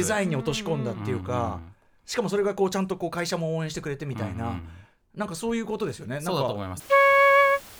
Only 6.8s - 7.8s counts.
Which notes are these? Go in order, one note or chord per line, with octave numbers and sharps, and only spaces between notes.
C#5